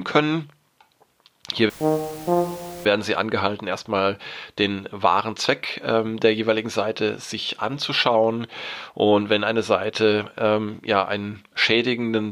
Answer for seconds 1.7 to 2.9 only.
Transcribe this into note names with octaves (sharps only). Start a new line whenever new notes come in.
D#3
F3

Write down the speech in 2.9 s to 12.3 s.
werden Sie angehalten, erstmal den wahren Zweck ähm, der jeweiligen Seite sich anzuschauen. Und wenn eine Seite ähm, ja einen schädigenden